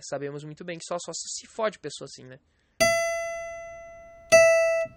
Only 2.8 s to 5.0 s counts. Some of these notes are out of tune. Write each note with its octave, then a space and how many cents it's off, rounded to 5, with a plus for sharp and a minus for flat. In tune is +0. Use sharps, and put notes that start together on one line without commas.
E5 +30
E5 +0